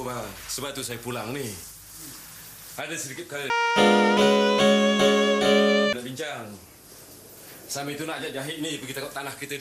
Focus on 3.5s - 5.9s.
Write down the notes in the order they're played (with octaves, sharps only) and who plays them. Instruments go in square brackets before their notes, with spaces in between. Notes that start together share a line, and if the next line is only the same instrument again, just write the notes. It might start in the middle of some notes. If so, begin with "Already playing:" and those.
Already playing: [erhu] A#4
[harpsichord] G#3 B3 D4 F4
[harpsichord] G#3 C#4 F#4 [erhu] B4
[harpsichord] G#3 C#4 F#4 [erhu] C#5
[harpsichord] G#3 C#4 F#4
[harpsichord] G#3 C#4 F#4 [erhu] D5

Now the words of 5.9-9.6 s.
nak bincang. Sambil tu nak ajak jahit ni pergi tengok tanah kita